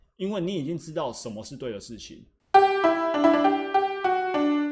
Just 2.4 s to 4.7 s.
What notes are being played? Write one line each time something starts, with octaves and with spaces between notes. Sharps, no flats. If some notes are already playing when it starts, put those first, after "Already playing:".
G4
E4
D4
E4
D4
G4
G4
F#4
D4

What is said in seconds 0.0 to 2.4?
因为你已经知道什么是对的事情。